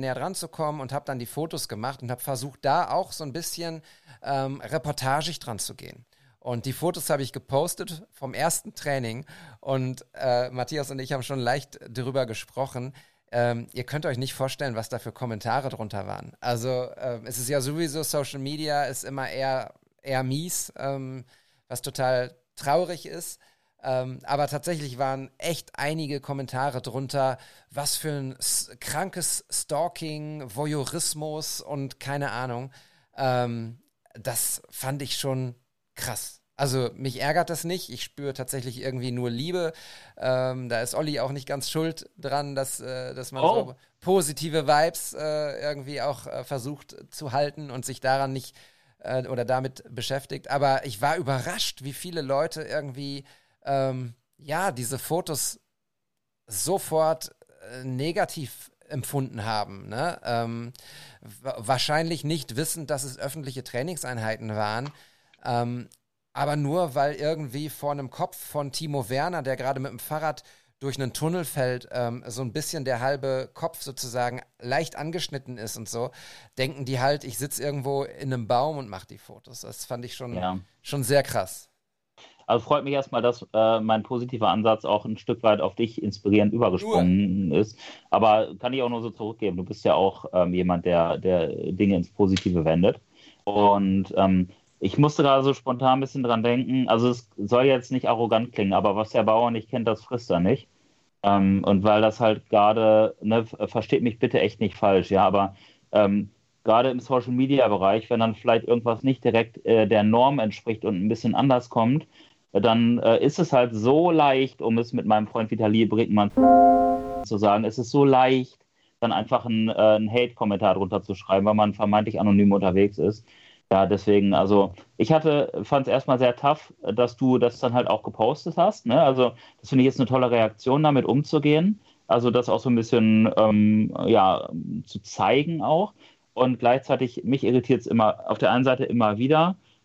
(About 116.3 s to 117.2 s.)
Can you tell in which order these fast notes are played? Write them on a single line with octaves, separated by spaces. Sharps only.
C4 G#4 F5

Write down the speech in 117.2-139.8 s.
zu sagen, es ist so leicht, dann einfach einen, äh, einen Hate-Kommentar drunter zu schreiben, weil man vermeintlich anonym unterwegs ist. Ja, deswegen, also ich hatte, fand es erstmal sehr tough, dass du das dann halt auch gepostet hast. Ne? Also das finde ich jetzt eine tolle Reaktion, damit umzugehen. Also das auch so ein bisschen ähm, ja, zu zeigen auch. Und gleichzeitig, mich irritiert es immer auf der einen Seite immer wieder.